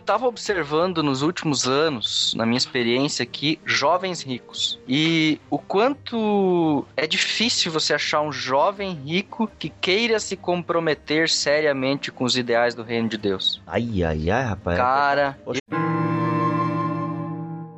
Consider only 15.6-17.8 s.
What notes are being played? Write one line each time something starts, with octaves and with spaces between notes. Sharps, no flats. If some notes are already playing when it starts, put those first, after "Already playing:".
A#2 D#3 E3 D4 C6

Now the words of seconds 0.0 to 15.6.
tava observando nos últimos anos, na minha experiência aqui, jovens ricos. E o quanto é difícil você achar um jovem rico que queira se comprometer seriamente com os ideais do reino de Deus. Ai, ai, ai, rapaz. Cara, Oxi.